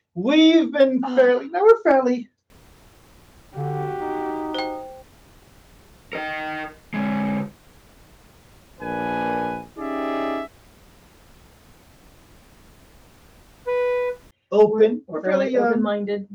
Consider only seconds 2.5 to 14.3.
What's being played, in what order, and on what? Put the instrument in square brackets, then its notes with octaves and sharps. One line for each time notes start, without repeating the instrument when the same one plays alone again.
[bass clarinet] D3 [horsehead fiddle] F#4 G4
[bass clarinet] D#4
[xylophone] C5 G5
[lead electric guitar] A#4 D#5
D3 G#3
[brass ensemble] A#1 A#3 D4 B4 G#5
C#4 D#4 G4 G#4 D5 E5
[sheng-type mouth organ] B4